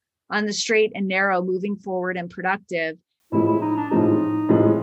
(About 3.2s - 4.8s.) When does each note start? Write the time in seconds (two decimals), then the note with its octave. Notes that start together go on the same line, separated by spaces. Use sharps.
3.32 A2 F3 G#3 E4
3.47 E4
3.61 D#4
3.76 D4
3.91 A2 F3 G#3 D#4
4.49 A2 F3 G#3